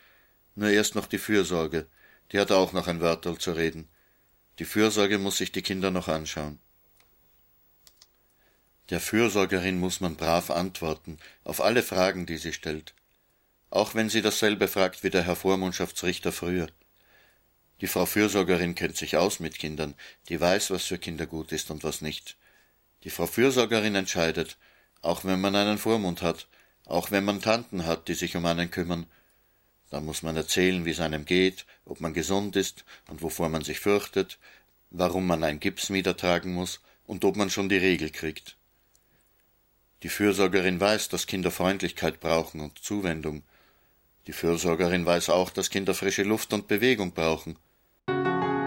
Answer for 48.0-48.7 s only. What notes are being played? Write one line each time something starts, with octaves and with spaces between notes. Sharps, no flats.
C#3 F#4
F3 F#4
C#3 G#4